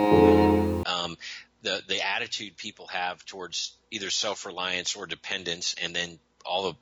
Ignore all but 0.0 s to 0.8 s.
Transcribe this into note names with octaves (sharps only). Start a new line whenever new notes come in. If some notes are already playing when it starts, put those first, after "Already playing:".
Already playing: G#2
F2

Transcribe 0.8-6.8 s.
Um, the the attitude people have towards either self reliance or dependence, and then all the